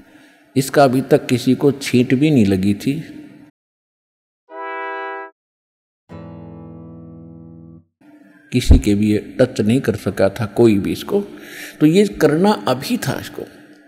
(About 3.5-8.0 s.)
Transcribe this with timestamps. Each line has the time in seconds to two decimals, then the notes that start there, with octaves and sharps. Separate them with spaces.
4.51 E4 G4 B4
6.09 E2 G#2 E3 A4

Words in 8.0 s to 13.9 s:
किसी के भी टच नहीं कर सका था, कोई भी इसको। तो ये करना अभी था इसको।